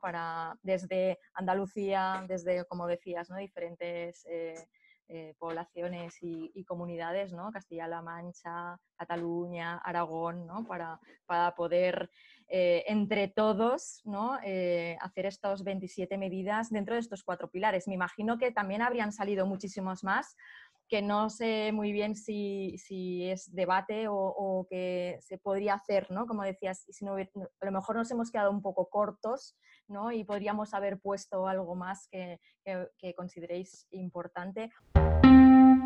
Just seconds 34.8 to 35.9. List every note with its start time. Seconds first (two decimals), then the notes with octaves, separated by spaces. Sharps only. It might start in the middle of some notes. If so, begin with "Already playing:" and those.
34.96 D#2
35.24 C4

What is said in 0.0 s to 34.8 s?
Para desde Andalucía, desde, como decías, ¿no? diferentes eh, eh, poblaciones y, comunidades, ¿no? Castilla-La Mancha, Cataluña, Aragón, ¿no? para, para poder eh, entre todos ¿no? Eh, hacer estas 27 medidas dentro de estos cuatro pilares. Me imagino que también habrían salido muchísimos más, que no sé muy bien si, es debate o, que se podría hacer, ¿no? Como decías, si no, a lo mejor nos hemos quedado un poco cortos, ¿no? Y podríamos haber puesto algo más que, consideréis importante.